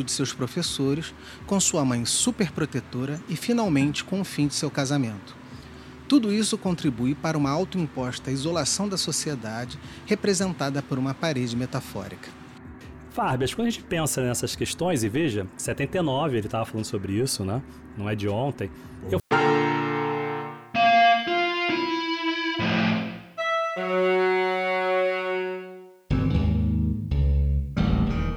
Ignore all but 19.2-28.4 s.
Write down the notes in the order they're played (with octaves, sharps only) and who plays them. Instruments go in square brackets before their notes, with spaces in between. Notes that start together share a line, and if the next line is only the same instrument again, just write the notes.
[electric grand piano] A#2 D3 A4 G5 A#5 F6
[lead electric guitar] A#3 F5
F4
E4
A2 F3
[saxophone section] E5
F#3
[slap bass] G1 B2 E3 C4
D#2 G#2
C#2
D1 A1 D#2 G3
D#1 E2 D#3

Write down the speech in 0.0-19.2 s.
de seus professores, com sua mãe superprotetora e finalmente com o fim de seu casamento. Tudo isso contribui para uma autoimposta isolação da sociedade, representada por uma parede metafórica. Fábias, quando a gente pensa nessas questões, e veja, 79 ele estava falando sobre isso, né? Não é de ontem. Eu